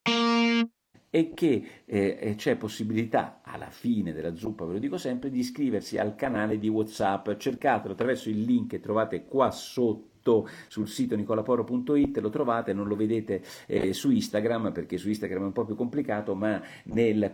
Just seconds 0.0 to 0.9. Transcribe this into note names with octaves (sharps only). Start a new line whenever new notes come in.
A#3